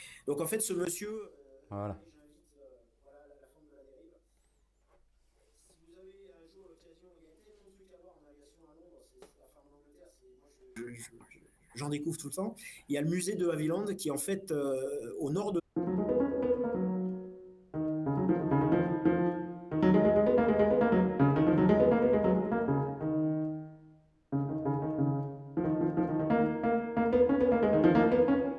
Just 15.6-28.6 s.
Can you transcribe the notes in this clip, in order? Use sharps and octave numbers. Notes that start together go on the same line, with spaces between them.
F3
F#3
G#3
B3
C#4
B3
B3
B3
A#3
F#3
D#3
C#3
F#3
F3
D#3
C#3
D#3
F3
F3
D#3
F#3
G#3
G#3
G#3
B3
A#3
G#3
G#3
B3
A#3
F#3
C#3
D#3
F3
F#3
G#3
B3
A#3
B3
G#3
F#3
G#3
A#3
C#3
D#3
C#3
D#3
C#3
D#3
C#3
F3
D#3
F3
F3
D#3
D#3
A#3
A#3
A#3
B3
C#4
B3
A#3
G#3
D#3
F3
A#3
B3
C#4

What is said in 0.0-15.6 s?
Donc en fait, ce monsieur, Voilà. de de j'en découvre tout le temps. Il y a le musée de Havilland qui est en fait euh, au nord de